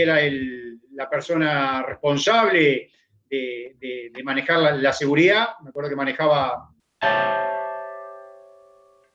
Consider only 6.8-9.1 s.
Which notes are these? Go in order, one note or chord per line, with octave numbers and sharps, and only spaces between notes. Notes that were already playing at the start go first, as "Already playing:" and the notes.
G4 C5 C#5 E5 A5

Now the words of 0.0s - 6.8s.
era la persona responsable de, manejar la, seguridad. Me acuerdo que manejaba